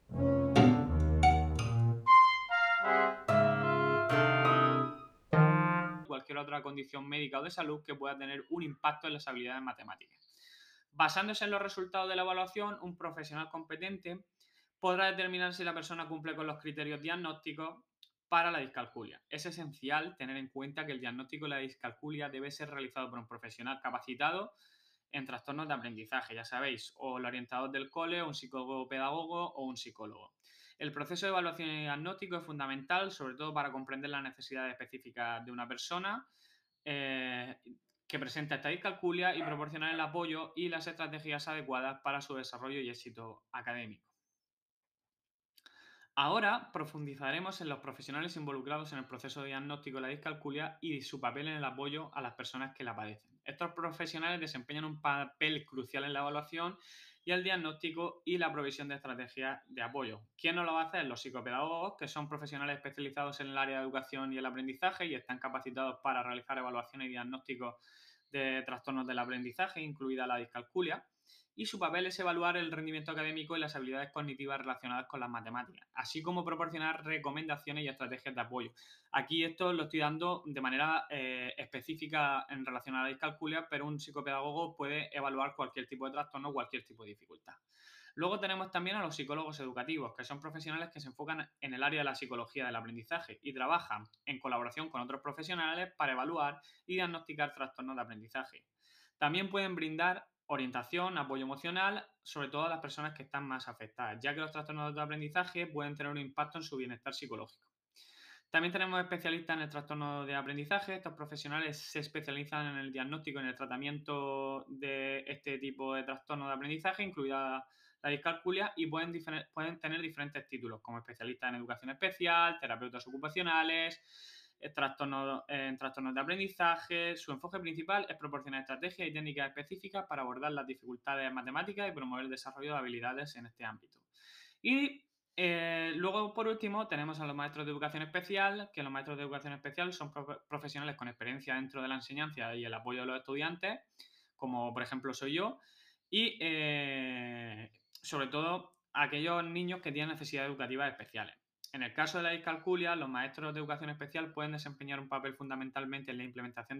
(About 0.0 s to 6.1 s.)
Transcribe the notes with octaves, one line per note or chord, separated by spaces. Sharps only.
F1 F2 C#4
A#1 F#2 B2 D3
D#2
F#5
A#2 D#6
C6
F5 A#5
G3 C4 G#4 E5 F#5 C6
G#2 C#3 A#3 E5
F4
C3 D#3 D4 A4 F5
E4 D#6
D#3 F3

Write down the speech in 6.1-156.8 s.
cualquier otra condición médica o de salud que pueda tener un impacto en las habilidades matemáticas. Basándose en los resultados de la evaluación, un profesional competente podrá determinar si la persona cumple con los criterios diagnósticos para la discalculia. Es esencial tener en cuenta que el diagnóstico de la discalculia debe ser realizado por un profesional capacitado en trastornos de aprendizaje, ya sabéis, o el orientador del cole, un psicólogo pedagogo o un psicólogo. El proceso de evaluación y diagnóstico es fundamental, sobre todo para comprender las necesidades específicas de una persona eh, que presenta esta discalculia y proporcionar el apoyo y las estrategias adecuadas para su desarrollo y éxito académico. Ahora profundizaremos en los profesionales involucrados en el proceso de diagnóstico de la discalculia y su papel en el apoyo a las personas que la padecen. Estos profesionales desempeñan un papel crucial en la evaluación y el diagnóstico y la provisión de estrategias de apoyo. ¿Quién no lo va a hacer? Los psicopedagogos, que son profesionales especializados en el área de educación y el aprendizaje y están capacitados para realizar evaluaciones y diagnósticos de trastornos del aprendizaje, incluida la discalculia y su papel es evaluar el rendimiento académico y las habilidades cognitivas relacionadas con las matemáticas, así como proporcionar recomendaciones y estrategias de apoyo. Aquí esto lo estoy dando de manera eh, específica en relación a la discalculia, pero un psicopedagogo puede evaluar cualquier tipo de trastorno, cualquier tipo de dificultad. Luego tenemos también a los psicólogos educativos, que son profesionales que se enfocan en el área de la psicología del aprendizaje y trabajan en colaboración con otros profesionales para evaluar y diagnosticar trastornos de aprendizaje. También pueden brindar orientación, apoyo emocional, sobre todo a las personas que están más afectadas, ya que los trastornos de aprendizaje pueden tener un impacto en su bienestar psicológico. También tenemos especialistas en el trastorno de aprendizaje. Estos profesionales se especializan en el diagnóstico y en el tratamiento de este tipo de trastorno de aprendizaje, incluida la discalculia, y pueden, tener diferentes títulos, como especialistas en educación especial, terapeutas ocupacionales, trastornos, en trastornos de aprendizaje. Su enfoque principal es proporcionar estrategias y técnicas específicas para abordar las dificultades matemáticas y promover el desarrollo de habilidades en este ámbito. Y eh, luego, por último, tenemos a los maestros de educación especial, que los maestros de educación especial son profesionales con experiencia dentro de la enseñanza y el apoyo de los estudiantes, como por ejemplo soy yo, y eh, sobre todo aquellos niños que tienen necesidades educativas especiales. En el caso de la discalculia, los maestros de educación especial pueden desempeñar un papel fundamentalmente en la implementación